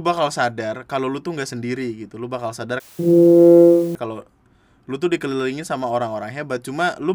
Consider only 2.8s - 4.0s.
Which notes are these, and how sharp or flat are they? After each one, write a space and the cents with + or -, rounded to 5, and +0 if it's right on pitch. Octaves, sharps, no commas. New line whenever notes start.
F3 -40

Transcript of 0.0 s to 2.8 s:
bakal sadar kalau lu tuh nggak sendiri gitu. Lu bakal sadar